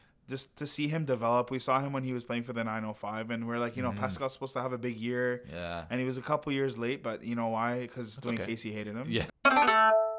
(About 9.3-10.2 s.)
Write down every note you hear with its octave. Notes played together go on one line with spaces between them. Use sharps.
C#4
C4
D4
B3
A3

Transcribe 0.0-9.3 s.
Just to see him develop. We saw him when he was playing for the 905, and we're like, you know, Pascal's supposed to have a big year. Mm-hmm. Yeah. And he was a couple years late, but you know why? Because Dwane okay. Casey hated him, Yeah.